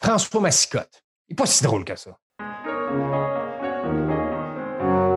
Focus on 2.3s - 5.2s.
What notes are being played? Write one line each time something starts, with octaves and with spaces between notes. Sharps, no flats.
G#3
D#4 A#4 C#5
C#2 C#3 A#3
C#4 G#4 D#5
A#3
C#4 F#4 C#5
D#2 D#3 F3
A#3 C#4 G#4 D#5
D#3
G#3 C4
F#2 C#3 F#3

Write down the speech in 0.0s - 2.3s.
François Massicotte. Il n'est pas si drôle que ça.